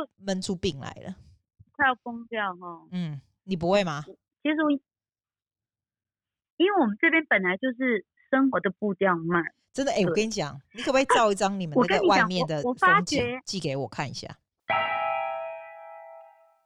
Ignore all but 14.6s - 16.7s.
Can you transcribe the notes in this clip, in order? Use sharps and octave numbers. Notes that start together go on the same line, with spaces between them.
E5 G5 G#5 A#5 E6